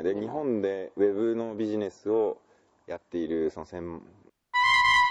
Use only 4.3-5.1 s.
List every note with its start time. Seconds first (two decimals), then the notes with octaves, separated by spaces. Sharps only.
4.54 B5
4.64 C6
4.73 B5
4.83 C6
4.93 B5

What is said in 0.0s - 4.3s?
で日本でウェブのビジネスをやっているその専